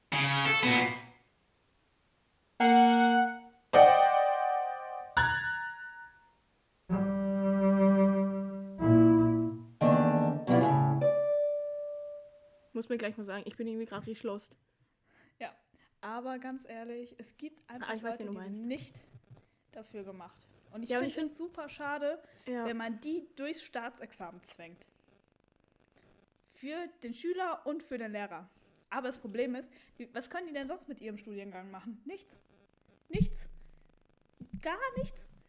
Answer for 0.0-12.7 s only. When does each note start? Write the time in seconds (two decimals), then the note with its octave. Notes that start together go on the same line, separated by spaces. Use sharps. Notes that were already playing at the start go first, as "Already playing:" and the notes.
0.12 C#3
0.46 A4
0.63 A#2 B3
2.60 A#3 F#5
3.73 C5 D5 D#5 F#5 G5
5.17 A#5 F#6 G#6 A6
6.90 G3
8.79 A#2 E4
9.81 E2 D3 D#3 A#3 D4
10.47 B2 F#3 G3 E4 F4
10.61 A2 C#3
11.01 D5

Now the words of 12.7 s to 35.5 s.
Muss mir gleich mal sagen. Ich bin irgendwie gerade richtig lost. Ja, aber ganz ehrlich, es gibt einfach ah, weiß, Leute, die sind nicht dafür gemacht. Und ich ja, finde es super schade, ja. wenn man die durchs Staatsexamen zwängt. Für den Schüler und für den Lehrer. Aber das Problem ist, was können die denn sonst mit ihrem Studiengang machen? Nichts. Nichts. Gar nichts.